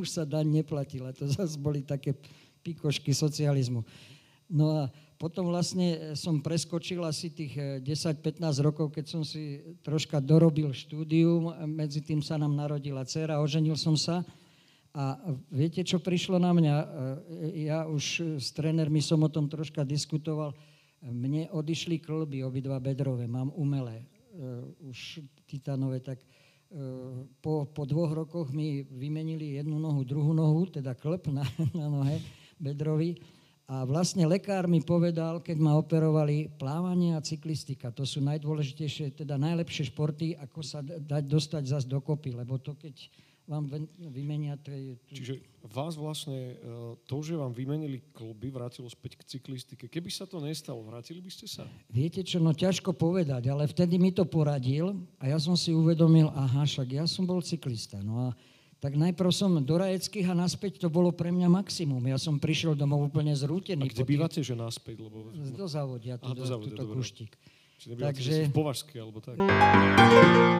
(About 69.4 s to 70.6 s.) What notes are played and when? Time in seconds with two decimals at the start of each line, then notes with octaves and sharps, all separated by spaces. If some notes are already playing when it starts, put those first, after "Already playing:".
Already playing: G3
69.49 G1
69.61 G#5
69.74 G2
69.98 A#2 G5
70.11 A#4
70.16 C5
70.22 F3
70.34 A#4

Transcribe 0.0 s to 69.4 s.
už sa daň neplatila. To zase boli také pikošky socializmu. No a potom vlastne e, som preskočil asi tých 10-15 e, rokov, keď som si troška dorobil štúdium, medzi tým sa nám narodila dcera, oženil som sa a viete, čo prišlo na mňa? E, ja už s trénermi som o tom troška diskutoval. Mne odišli klby, obidva bedrové, mám umelé, už titanové, tak po, po dvoch rokoch mi vymenili jednu nohu, druhú nohu, teda klb na, na nohe bedrový a vlastne lekár mi povedal, keď ma operovali, plávanie a cyklistika, to sú najdôležitejšie, teda najlepšie športy, ako sa dať dostať zase dokopy, lebo to keď vám vymenia... To je... Čiže vás vlastne e, to, že vám vymenili kluby, vrátilo späť k cyklistike. Keby sa to nestalo, vrátili by ste sa? Viete čo, no ťažko povedať, ale vtedy mi to poradil a ja som si uvedomil, aha, však ja som bol cyklista. No a tak najprv som do Rajeckých a naspäť to bolo pre mňa maximum. Ja som prišiel domov úplne zrútený. A kde bývate, že naspäť? Lebo... Do závodia, tu, do, závodia, túto Kruštík. Takže, v Považsky, alebo tak.